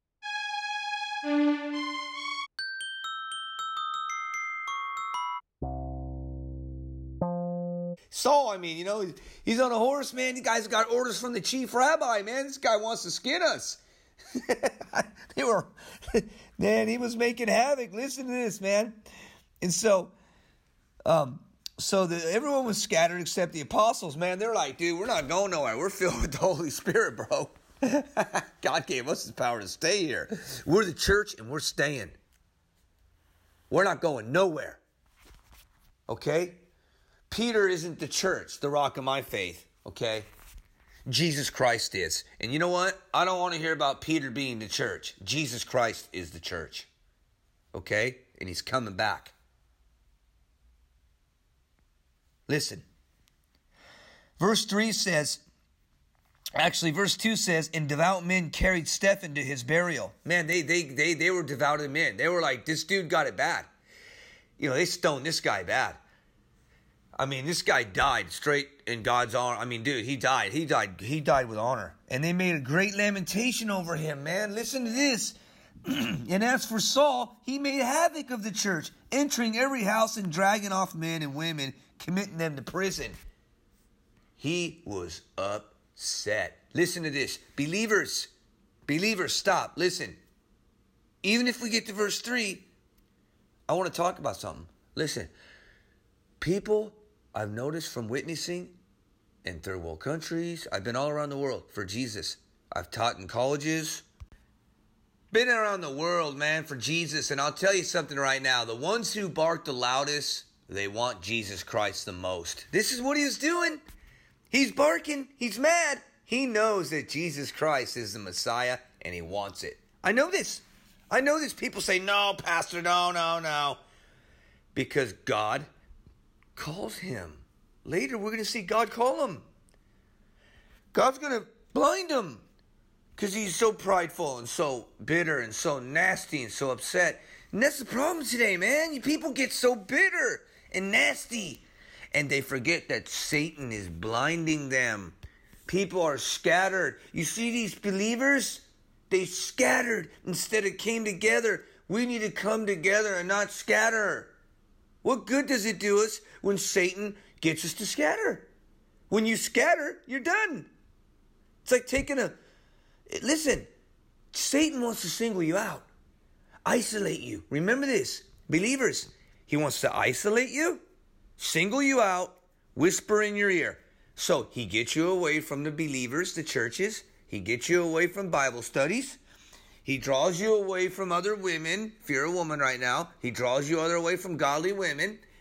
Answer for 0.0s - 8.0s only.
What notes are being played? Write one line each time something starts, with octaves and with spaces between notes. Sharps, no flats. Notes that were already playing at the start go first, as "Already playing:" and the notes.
G#5
D4
C6
C#6
G6
G7
E6
G7
E6
D#6
E6
C7
C7
C#6
E6
B5
C2
F3